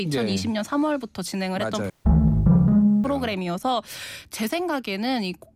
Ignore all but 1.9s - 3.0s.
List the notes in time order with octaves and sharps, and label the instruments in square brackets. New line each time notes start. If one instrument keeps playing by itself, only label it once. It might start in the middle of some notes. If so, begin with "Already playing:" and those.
[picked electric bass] C#2 D#3 E3 A3
G#1
D#2 C#3 F3 G3
G#3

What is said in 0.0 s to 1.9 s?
2020년 3월부터 진행을 했던 맞아요.